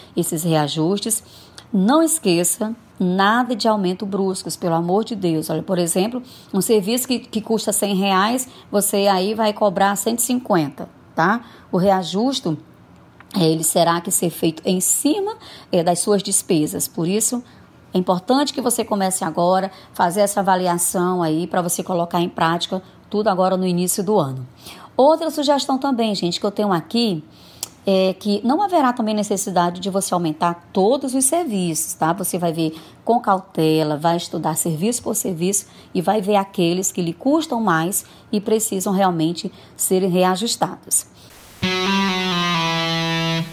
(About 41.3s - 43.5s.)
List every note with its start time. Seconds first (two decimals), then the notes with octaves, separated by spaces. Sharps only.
41.63 F#3
41.86 G3
42.09 F#3
42.32 F3
42.54 E3